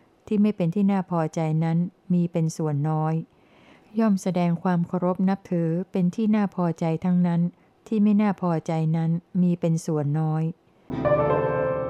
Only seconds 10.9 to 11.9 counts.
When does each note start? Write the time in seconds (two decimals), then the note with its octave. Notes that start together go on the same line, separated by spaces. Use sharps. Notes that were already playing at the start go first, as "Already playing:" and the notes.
Already playing: E1 D2 C3 E3
11.05 D5
11.19 A4
11.30 C5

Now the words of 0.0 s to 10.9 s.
ที่ไม่เป็นที่น่าพอใจนั้นมีเป็นส่วนน้อยย่อมแสดงความเคารพนับถือเป็นที่น่าพอใจทั้งนั้นที่ไม่น่าพอใจนั้นมีเป็นส่วนน้อย